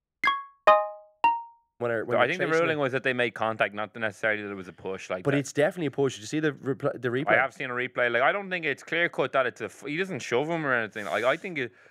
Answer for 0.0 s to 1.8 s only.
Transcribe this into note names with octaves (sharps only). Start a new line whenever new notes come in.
C#6 G#6 C7
D#5 G#5 C6 D#6
A#5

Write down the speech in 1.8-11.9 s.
when, I, when I think the ruling it. was that they made contact, not necessarily that it was a push. Like, But that. it's definitely a push. Did you see the repl- the replay? I have seen a replay. Like, I don't think it's clear cut that it's a. f- He doesn't shove him or anything. Like, I think it,